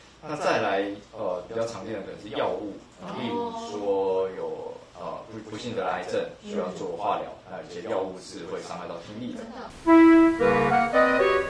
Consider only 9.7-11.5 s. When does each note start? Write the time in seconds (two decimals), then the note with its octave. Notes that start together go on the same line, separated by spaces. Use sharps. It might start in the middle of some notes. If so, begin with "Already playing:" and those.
9.87 E4
10.40 C2 C#3 A#3 A#4 B4
10.70 A#3 F#5
10.93 C4 B4 D5 D#5
11.19 F#4 G4 B4 C#5